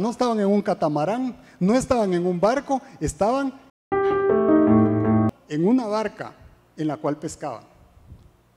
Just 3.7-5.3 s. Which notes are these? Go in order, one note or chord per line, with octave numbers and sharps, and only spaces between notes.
G4
G4
A3
D#4
A2
A2
A2